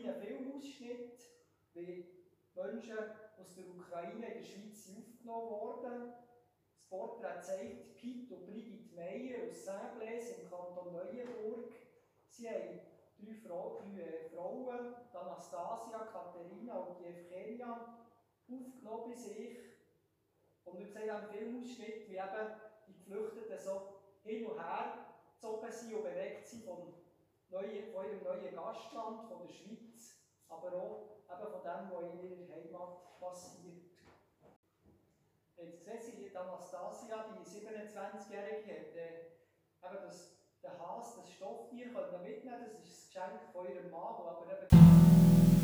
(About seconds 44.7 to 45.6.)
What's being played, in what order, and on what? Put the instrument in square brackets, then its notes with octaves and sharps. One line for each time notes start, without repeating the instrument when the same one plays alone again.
[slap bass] E1 E3 F#3 G#3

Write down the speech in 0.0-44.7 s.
kleinen Filmausschnitt, wie Menschen aus der Ukraine in der Schweiz aufgenommen wurden. Das Porträt zeigt Pete und Brigitte Meyer aus Saint-Blaise im Kanton Neuenburg. Sie haben drei, Frau, drei Frauen, die Anastasia, Katharina und Evgenia, aufgenommen bei sich. Und wir sehen am Filmausschnitt, wie eben die Geflüchteten so hin und her gezogen sind und bewegt sind von, neue, von ihrem neuen Gastland, von der Schweiz, aber auch eben von dem, was in ihrer Heimat passiert. Jetzt sehen Sie, die Anastasia, die 27-Jährige, hat äh, eben das den Has, das Stofftier, können mitnehmen Das ist das Geschenk von ihrem Mann, der aber eben